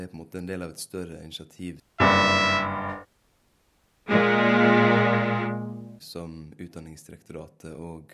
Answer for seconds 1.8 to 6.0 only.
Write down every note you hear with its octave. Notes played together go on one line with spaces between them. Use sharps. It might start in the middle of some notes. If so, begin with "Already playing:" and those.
F#1 G2 E5
A#2 G#3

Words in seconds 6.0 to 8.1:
som Utdanningsdirektoratet og